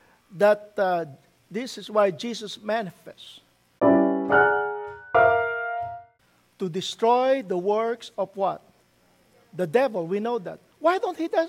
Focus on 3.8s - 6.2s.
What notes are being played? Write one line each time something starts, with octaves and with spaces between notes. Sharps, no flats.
G3 C#4 E4 B4 D5
G#4 D5 F#5 A#5 F6 F#6
A#4 E5 F5 D6 F6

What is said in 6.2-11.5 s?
to destroy the works of what? The devil. We know that. Why don't he